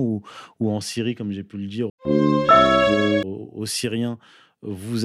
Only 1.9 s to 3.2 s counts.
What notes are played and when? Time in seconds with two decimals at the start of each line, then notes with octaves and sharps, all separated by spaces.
2.06 D2 C5
2.49 C2 C#5 E5 E6
2.87 G#2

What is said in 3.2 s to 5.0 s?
aux, aux Syriens, vous